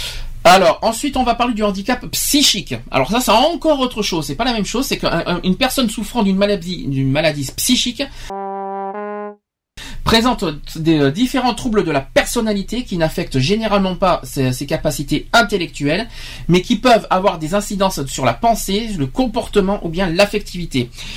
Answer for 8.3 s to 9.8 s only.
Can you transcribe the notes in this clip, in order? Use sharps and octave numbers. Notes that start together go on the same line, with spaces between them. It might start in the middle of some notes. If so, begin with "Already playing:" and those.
Already playing: G3
G#3